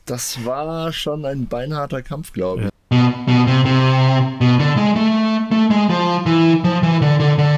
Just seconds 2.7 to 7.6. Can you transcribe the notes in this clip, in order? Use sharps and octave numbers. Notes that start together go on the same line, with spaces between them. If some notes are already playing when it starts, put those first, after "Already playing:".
B2
B2
C3
C3
B2
D3
G#3
A3
A3
G#3
F3
E3
F3
E3
D3
D3
D3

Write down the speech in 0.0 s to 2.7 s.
das war schon ein beinharter Kampf, glaube Ja.